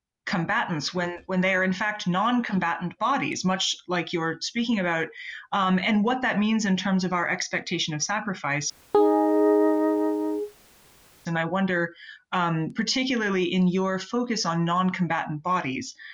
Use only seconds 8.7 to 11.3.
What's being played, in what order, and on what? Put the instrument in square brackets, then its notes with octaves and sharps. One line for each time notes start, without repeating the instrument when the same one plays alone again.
[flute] D#4 [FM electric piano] G#4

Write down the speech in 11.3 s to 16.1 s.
And i wonder um, particularly in your focus on non-combatant bodies